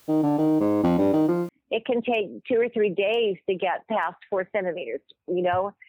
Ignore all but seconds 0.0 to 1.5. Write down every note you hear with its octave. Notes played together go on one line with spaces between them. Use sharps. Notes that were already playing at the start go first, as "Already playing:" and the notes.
D#3
D3
D#3
G#2
F2
G2
D#3
F3